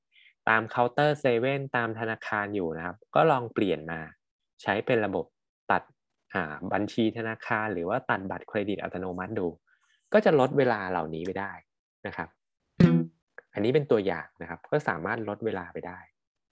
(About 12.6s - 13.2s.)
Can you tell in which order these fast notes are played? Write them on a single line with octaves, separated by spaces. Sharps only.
F3 E3 B3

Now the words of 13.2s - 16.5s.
อันนี้เป็นตัวอย่างนะครับ ก็สามารถลดเวลาไปได้